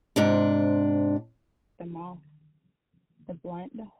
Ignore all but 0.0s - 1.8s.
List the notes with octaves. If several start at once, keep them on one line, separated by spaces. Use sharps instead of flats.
G#2 C3 D4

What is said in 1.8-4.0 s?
them off. The blunt